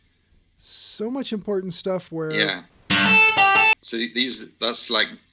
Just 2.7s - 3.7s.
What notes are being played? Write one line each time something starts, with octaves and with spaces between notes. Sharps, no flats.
G2
A4
G4
A4